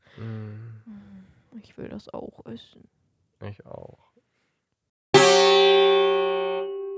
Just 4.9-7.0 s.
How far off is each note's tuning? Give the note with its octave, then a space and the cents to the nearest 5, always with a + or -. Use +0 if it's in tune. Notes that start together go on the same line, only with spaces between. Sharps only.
F#3 -20 G4 +0